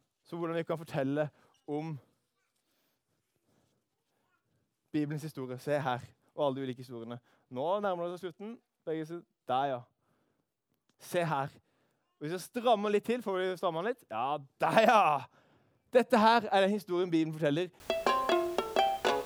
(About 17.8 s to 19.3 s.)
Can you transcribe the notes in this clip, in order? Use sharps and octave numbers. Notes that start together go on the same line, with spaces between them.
E5
C4 C#5
F4 E5
A4
E5 G5
C#3 A3 B4